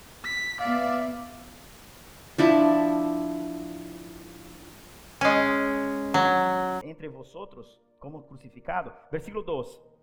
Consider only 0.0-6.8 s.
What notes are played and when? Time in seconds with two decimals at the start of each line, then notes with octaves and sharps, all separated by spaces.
0.24 B6
0.60 B3 D5 E5 F5
2.38 F3 D4 E4 E5
5.21 G#3 C#4
6.14 F#3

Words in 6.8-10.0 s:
entre vosotros como crucificado. Versículo 2.